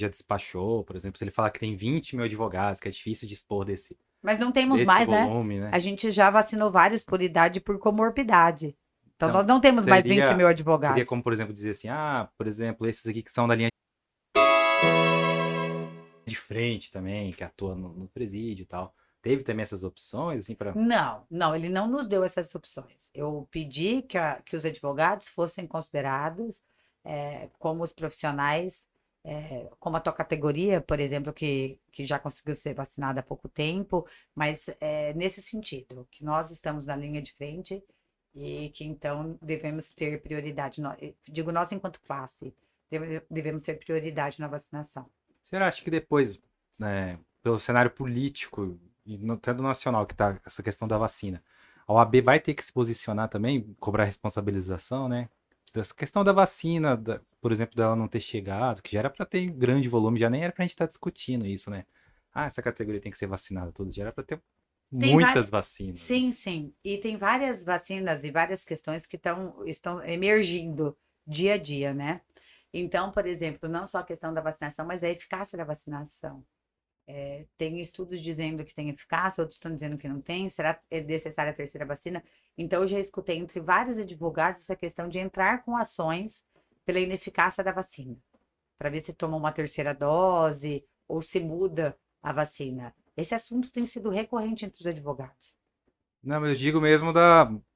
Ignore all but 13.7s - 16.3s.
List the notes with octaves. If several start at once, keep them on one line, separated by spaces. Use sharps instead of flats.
C#4 E4 G#4 C#5 E5 B5
E2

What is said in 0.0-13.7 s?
já despachou, por exemplo, se ele falar que tem 20 mil advogados, que é difícil de expor desse. Mas não temos mais, né? volume, né? A gente já vacinou vários por idade e por comorbidade. Então, nós não temos mais 20 mil advogados. Seria como, por exemplo, dizer assim, ah, por exemplo, esses aqui que são da linha